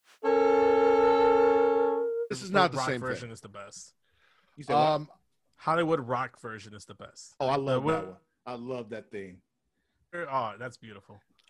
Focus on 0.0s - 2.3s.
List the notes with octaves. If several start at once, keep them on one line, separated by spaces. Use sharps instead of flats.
C#4 A4 A#4